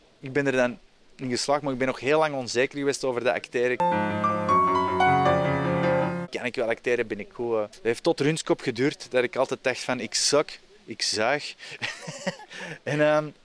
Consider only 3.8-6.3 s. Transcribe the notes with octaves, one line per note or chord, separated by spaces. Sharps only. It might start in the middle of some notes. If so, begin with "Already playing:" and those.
Already playing: F3 A5
G#2
G#2
D6
F3
F#2 C#6
F#2
B5
F#2
F#5
C#3
F2 D5
C#3
F3
F3
F3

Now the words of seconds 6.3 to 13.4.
Kan ik wel acteren, ben ik goed? Uh, dat heeft tot Runskop geduurd, dat ik altijd dacht van ik zak, ik zuig. en, uh,